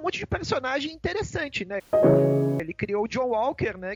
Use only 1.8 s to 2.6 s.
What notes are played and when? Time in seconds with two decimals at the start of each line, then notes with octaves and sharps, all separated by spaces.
1.93 D#5
2.03 C#3 E3 C#5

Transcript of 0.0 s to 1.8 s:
monte de personagem interessante, né?